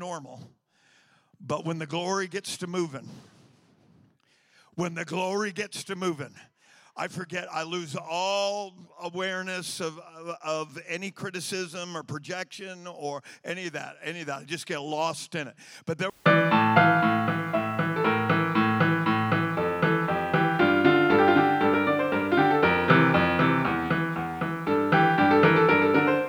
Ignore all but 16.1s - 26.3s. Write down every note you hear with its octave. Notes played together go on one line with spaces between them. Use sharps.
E3 D5
A2 A5
E3 F5
A2
E3
A2 E5
E3
A4
A2 A#4
E3
A2
E3
A2
E3
F2 A4
E3 A4
F2 G4
E3 G4
G2 F4
D3 F4
G2 A4
G4
F4
D3 G4
G2 A4
A#4
D3 D5
C5
G2 A#4
F4
D3 G4
A4
F2 A#4
C3 E3
F2
C3 E3
E2
E3
E2
E3
G2 A4
E3 G4
G2 G4
A4
E3 A#4
A4
G2 A#4
A4
D3 A#4
C5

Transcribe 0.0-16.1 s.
normal. But when the glory gets to moving, when the glory gets to moving, I forget, I lose all awareness of, of, of, any criticism or projection or any of that, any of that. I just get lost in it. But there